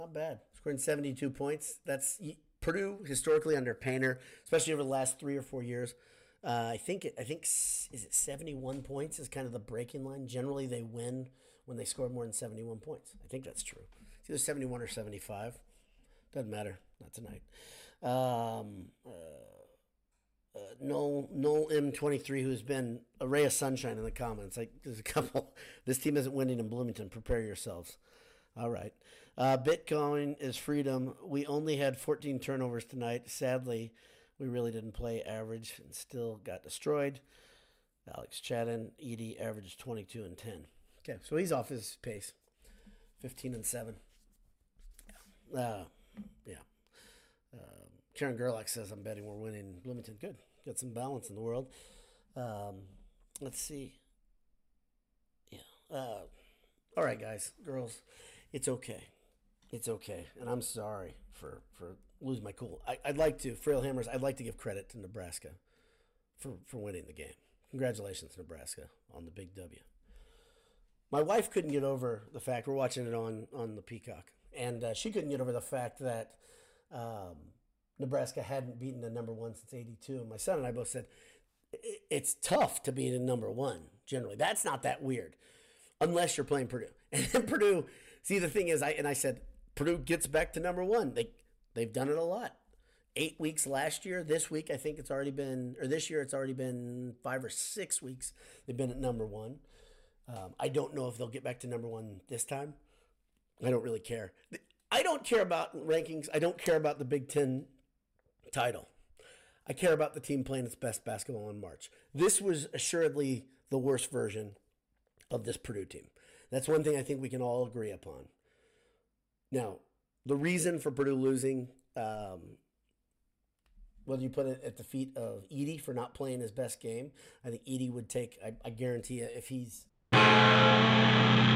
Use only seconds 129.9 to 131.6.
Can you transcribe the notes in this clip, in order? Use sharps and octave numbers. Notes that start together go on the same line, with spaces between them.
B1 G#2 B2 A3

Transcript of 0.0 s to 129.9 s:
not bad. Scoring 72 points. That's Purdue historically under Painter, especially over the last three or four years. Uh, I think I think is it 71 points is kind of the breaking line. Generally, they win when they score more than 71 points. I think that's true. It's either 71 or 75. Doesn't matter. Not tonight. Um, uh, uh, Noel, Noel M23, who's been a ray of sunshine in the comments. Like, there's a couple. This team isn't winning in Bloomington. Prepare yourselves. All right. Uh, Bitcoin is freedom. We only had 14 turnovers tonight. Sadly, we really didn't play average and still got destroyed. Alex Chadden, Edey averaged 22 and 10. Okay, so he's off his pace. 15 and 7. Yeah. Uh, yeah. Um, Karen Gerlach says, I'm betting we're winning Bloomington. Good. Got some balance in the world. Um, let's see. Yeah. Uh, all right, guys, girls, it's okay. It's okay. And I'm sorry for, for losing my cool. I, would like to, Frail Hammers, I'd like to give credit to Nebraska for, for winning the game. Congratulations, Nebraska, on the big W. My wife couldn't get over the fact, we're watching it on, on the Peacock, and uh, she couldn't get over the fact that um, Nebraska hadn't beaten a number one since 82. And my son and I both said, it's tough to beat a number one generally. That's not that weird unless you're playing Purdue. And Purdue, see, the thing is, I and I said, Purdue gets back to number one. They, they've done it a lot. eight weeks last year. This week, I think it's already been, or this year, it's already been five or six weeks. They've been at number one. Um, I don't know if they'll get back to number one this time. I don't really care. I don't care about rankings. I don't care about the Big Ten title. I care about the team playing its best basketball in March. This was assuredly the worst version of this Purdue team. That's one thing I think we can all agree upon. Now, the reason for Purdue losing, um, whether you put it at the feet of Edey for not playing his best game, I think Edey would take. I, I, guarantee you, if he's,